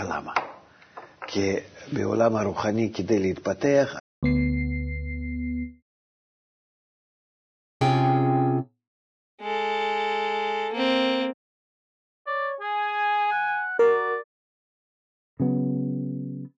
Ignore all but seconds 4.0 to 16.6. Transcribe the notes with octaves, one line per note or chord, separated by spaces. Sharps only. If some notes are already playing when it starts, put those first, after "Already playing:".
D2 B3 C7
C3 C#4 F4 G#4 G5
G#3 A4
A#3 C4
C#5 D5
G#4 G#5
F#5
F#4 A#4 D5
C#3 F#3 B3